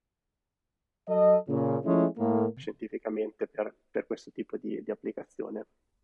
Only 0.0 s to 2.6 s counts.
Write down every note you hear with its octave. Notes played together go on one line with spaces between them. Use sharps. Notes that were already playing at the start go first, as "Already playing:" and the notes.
F#3 A4 D#5
A#2 C#3
F3 G#3 A3 C#4 E4
A2 A#3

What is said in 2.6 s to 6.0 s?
scientificamente per, per questo tipo di, di applicazione.